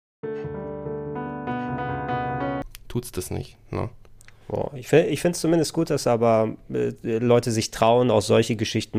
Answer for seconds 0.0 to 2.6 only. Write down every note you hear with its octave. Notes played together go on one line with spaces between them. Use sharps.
D3 A3
D2
G3
D3
D3 A3
D3
B3
D3
B2 B3
C#2
B3
C#2
B2 B3
C#2
C#4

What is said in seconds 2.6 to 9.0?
tut es das nicht. Ne? Boah, ich finde es zumindest gut, dass aber äh, Leute sich trauen, auch solche Geschichten